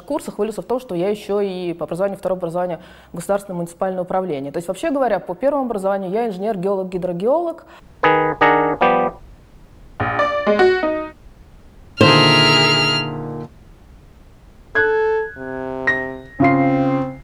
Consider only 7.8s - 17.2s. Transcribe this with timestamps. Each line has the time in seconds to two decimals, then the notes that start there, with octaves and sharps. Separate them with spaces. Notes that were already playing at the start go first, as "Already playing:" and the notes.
8.03 D#3 G#4 B4
8.41 D#3 D4 G#4 A#4 F#5 A#5
8.81 F3 G3 B3 G4
10.00 A#1
10.19 D5
10.47 G#3
10.59 F#4
10.83 D#4
12.01 A#2 D3 D#3 G#4 A#4 C5 E5 F6
14.75 A4 F#6 G#6
15.38 C3
15.87 A#6
16.40 C#3 C4 F4 C7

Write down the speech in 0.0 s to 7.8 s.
курсах вылился в том, что я еще и по образованию, второе образование государственное муниципальное управление. То есть, вообще говоря, по первому образованию я инженер-геолог-гидрогеолог,